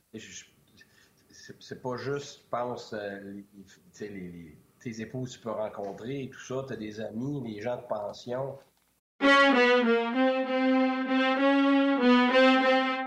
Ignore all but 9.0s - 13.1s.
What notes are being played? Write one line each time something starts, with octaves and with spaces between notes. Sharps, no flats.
C#4
B3
A#3
C4
C4
C4
C#4
B3
C4
C4